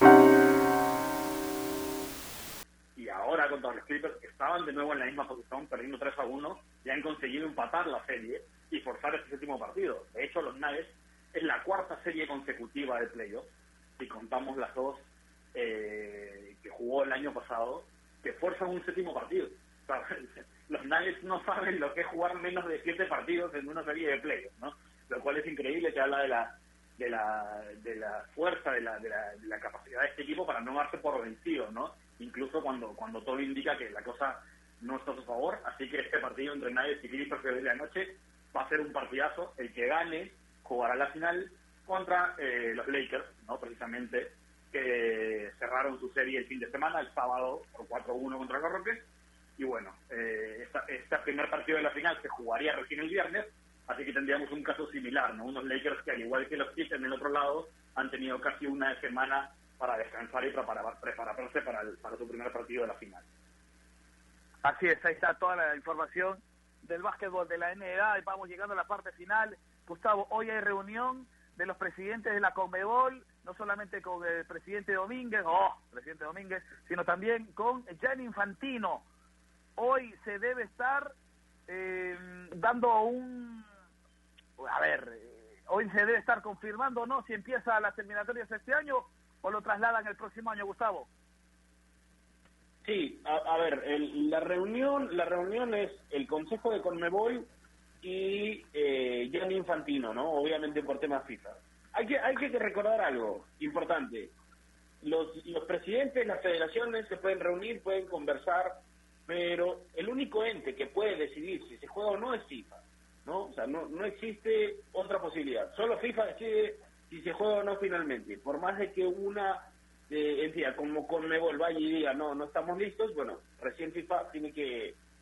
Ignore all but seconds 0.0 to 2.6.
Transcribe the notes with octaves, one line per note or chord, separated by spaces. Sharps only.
C3 C#4 D#4 F#5